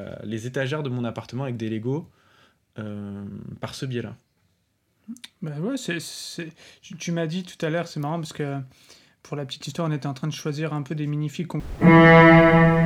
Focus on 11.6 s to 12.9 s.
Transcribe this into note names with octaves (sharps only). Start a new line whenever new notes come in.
E3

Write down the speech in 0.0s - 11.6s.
les étagères de mon appartement avec des Lego euh, par ce biais-là. Bah ouais, tu m'as dit tout à l'heure, c'est marrant parce que pour la petite histoire, on était en train de choisir un peu des minifigs qu'on